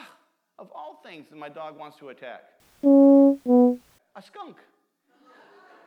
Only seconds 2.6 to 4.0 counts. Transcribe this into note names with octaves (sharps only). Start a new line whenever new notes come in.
C#4
B3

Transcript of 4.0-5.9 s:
a skunk.